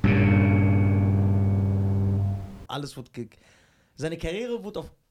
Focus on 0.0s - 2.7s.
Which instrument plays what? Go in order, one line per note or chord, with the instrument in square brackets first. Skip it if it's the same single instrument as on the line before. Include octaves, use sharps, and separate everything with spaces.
[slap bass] G2 A#2 C#3